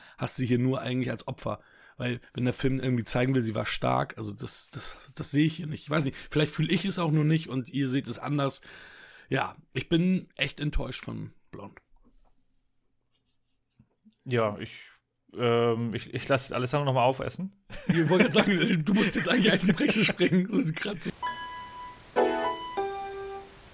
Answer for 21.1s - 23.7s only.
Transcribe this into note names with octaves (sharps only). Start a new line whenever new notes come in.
B5 G#6
B3 E4 F#4 G#4 A4
B5
G4